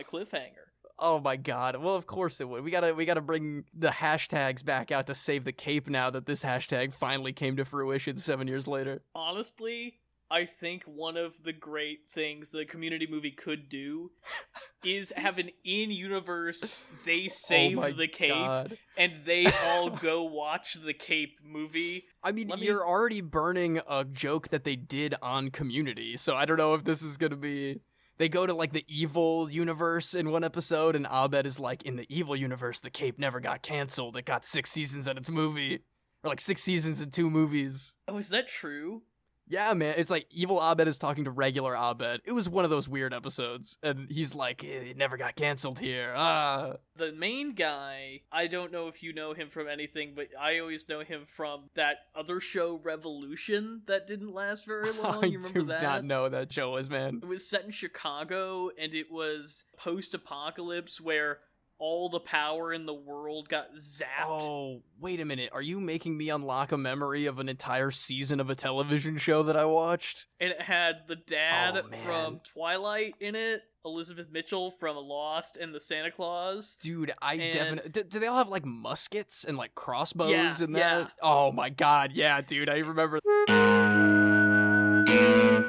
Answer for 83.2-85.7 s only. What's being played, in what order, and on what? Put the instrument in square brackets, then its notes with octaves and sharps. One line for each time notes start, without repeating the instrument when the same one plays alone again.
[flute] G#4
[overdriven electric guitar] G#2 [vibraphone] A#4 A#5 C6 [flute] F#6
[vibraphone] D#4 E5
[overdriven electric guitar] A2 [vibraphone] A#3 B4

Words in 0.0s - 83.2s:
cliffhanger. Oh my god. Well, of course it would. We gotta we gotta bring the hashtags back out to save the cape now that this hashtag finally came to fruition seven years later. Honestly, I think one of the great things the community movie could do is have an in-universe they oh saved my the cape god. and they all go watch the cape movie. I mean, Let you're already burning a joke that they did on Community, so I don't know if this is gonna be. They go to like the evil universe in one episode, and Abed is like, "In the evil universe, the Cape never got canceled. It got six seasons in its movie, or like six seasons in two movies." Oh, is that true? Yeah, man. It's like evil Abed is talking to regular Abed. It was one of those weird episodes, and he's like, "Eh, "It never got canceled here." Ah, The main guy, I don't know if you know him from anything, but I always know him from that other show, Revolution, that didn't last very long. You remember do that? not know that show is man. It was set in Chicago, and it was post-apocalypse where all the power in the world got zapped. Oh, wait a minute. Are you making me unlock a memory of an entire season of a television show that I watched? And it had the dad Oh, from Twilight in it, Elizabeth Mitchell from Lost, and the Santa Claus. Dude, I definitely. Do, do they all have like muskets and like crossbows Yeah, and that? yeah. Oh my god, yeah, dude. I remember